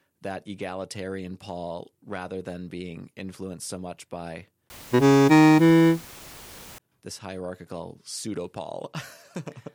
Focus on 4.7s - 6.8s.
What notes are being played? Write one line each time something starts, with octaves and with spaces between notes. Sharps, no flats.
B2
C#3
D#3
E3